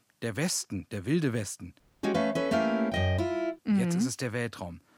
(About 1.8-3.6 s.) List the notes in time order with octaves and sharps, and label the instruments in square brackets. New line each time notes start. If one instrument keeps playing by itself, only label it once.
[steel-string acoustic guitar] G#3 C#4 F#4 G4
A3 C#4 B4 F5
C#4 A4 B4
A3 A#3 C#4 E4 G4 F5
F#2 D#5 G5
E4 F4